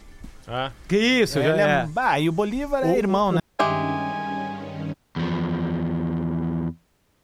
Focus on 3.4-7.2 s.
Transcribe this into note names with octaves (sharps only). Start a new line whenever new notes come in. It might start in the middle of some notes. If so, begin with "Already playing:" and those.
G2 D#3 G#3 C#4 G4 E5 G#5
E2 F3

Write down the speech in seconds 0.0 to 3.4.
Ah, Que isso, Ele já é... é. Bah, e o Bolívar é O- irmão, né?